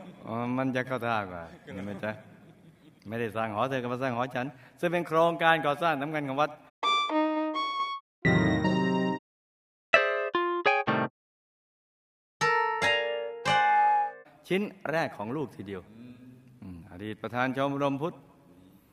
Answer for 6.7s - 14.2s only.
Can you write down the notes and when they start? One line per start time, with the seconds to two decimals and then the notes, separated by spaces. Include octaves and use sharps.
6.83 D6
7.13 D#4
7.55 C#6
8.25 E2 A2 C3 D#3 F#3 F4 A#6 B6
8.64 C3 F#3 C4 D#4 A#5
9.94 G#4 C5 D5 E5
10.35 F4
10.66 G#4 C#5 G5 G#5
10.87 A2 C3 D#3 G3 A3
12.41 A4 A#4
12.82 D5 F5 G#5 A#5
13.45 C5 D5 F#5 G#5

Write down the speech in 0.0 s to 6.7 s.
มันจะเข้าท่ากว่านี่มันจะไม่ได้สร้างหอเธอก็มาสร้างหอฉันซึ่งเป็นโครงการก่อสร้างสำคัญของวัด